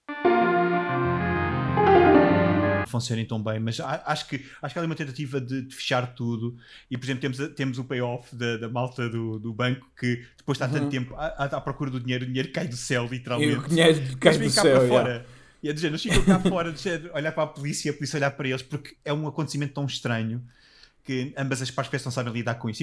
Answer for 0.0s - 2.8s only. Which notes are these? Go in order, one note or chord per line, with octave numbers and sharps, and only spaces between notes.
D4
A#3 F4
F3
F3
D4
C3
F2
G#3
D#3
C3
F2
G#4
G#3 G4
D#3 F4
D#4
F3 D4
G2
G2
G#3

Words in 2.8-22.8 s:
funcionem tão bem. Mas acho que, acho que há ali uma tentativa de, de fechar tudo. E, por exemplo, temos, temos o payoff da, da malta do, do banco que depois está tanto tempo à, à- procura do dinheiro, o dinheiro cai do céu, E literalmente. o dinheiro cai do céu. yeah. fora. E é do género, eles ficam cá fora, de género, olhar para a polícia, a polícia olhar para eles, porque é um acontecimento tão estranho que ambas as partes não sabem lidar com isso.